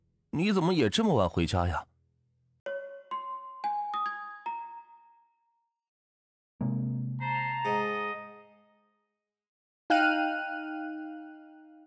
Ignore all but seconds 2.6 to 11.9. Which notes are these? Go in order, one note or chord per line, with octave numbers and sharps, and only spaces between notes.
C#5
C6
G#5
D#6
G#6
A#5
C3 G#3 A#3
C5 A5 A#5
G#2 D#5
D#4 F5 G5 F6 F#6 D#7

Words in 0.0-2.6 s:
你怎么也这么晚回家呀？